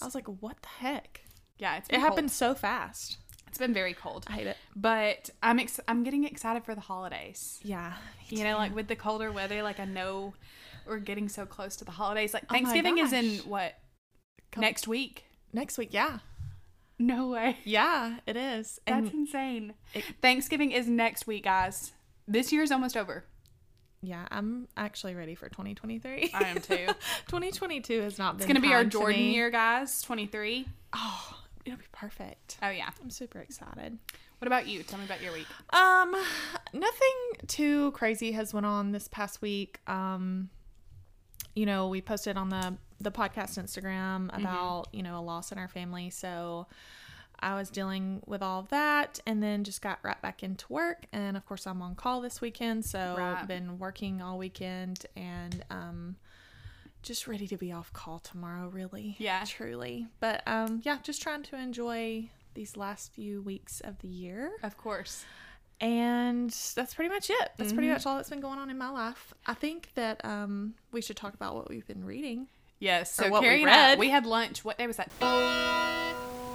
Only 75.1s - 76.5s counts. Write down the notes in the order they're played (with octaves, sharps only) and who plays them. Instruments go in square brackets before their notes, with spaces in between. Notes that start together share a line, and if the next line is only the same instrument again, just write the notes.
[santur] B3 [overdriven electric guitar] E4 [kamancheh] D#5 F6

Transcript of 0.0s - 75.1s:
I was like, what the heck? Yeah, it's It been happened cold. so fast. It's been very cold. I hate it. But I'm ex- I'm getting excited for the holidays. Yeah. You know, like with the colder weather, like I know we're getting so close to the holidays. Like Oh Thanksgiving is in what Couple- next week? Next week, yeah. No way. Yeah, it is. And That's insane. it- Thanksgiving is next week, guys. This year's almost over. Yeah, I'm actually ready for 2023. I am too. 2022 has not been It's gonna be our Jordan year, guys. Twenty three. Oh, it'll be perfect. Oh yeah. I'm super excited. What about you? Tell me about your week. Um, nothing too crazy has went on this past week. Um, you know, we posted on the the podcast Instagram about you know a loss in our family, so I was dealing with all of that, and then just got right back into work. And of course, I'm on call this weekend, so Right. been working all weekend and um. Just ready to be off call tomorrow, really. Yeah. Truly. But um yeah, just trying to enjoy these last few weeks of the year. Of course. And that's pretty much it. That's Mm-hmm. pretty much all that's been going on in my life. I think that um, we should talk about what we've been reading. Yes. So what we Carrie and I, we had lunch. What day was that?